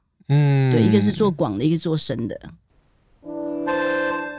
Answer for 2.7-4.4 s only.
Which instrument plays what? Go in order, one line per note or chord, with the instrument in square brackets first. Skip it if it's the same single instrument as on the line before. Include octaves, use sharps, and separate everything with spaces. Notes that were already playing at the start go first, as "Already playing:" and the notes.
[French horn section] E3 D4
[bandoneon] C5 A5